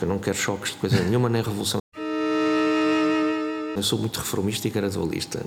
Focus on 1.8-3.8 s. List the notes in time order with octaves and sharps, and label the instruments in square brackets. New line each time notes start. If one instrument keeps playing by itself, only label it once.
[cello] D#4 A4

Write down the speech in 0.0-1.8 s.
Eu não quero choques de coisa nenhuma, nem revolução.